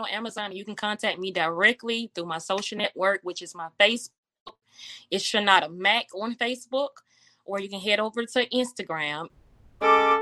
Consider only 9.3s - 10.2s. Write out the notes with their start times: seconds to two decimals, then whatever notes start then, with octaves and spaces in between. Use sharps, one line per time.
9.82 G#3 C#4 A4 D6